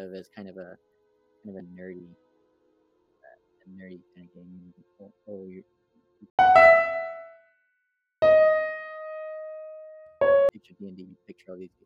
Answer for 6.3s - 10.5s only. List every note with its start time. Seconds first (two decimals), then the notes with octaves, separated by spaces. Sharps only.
6.39 F#5
6.56 E5
8.22 D#5
10.21 C#5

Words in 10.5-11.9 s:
picture D and D, you picture all these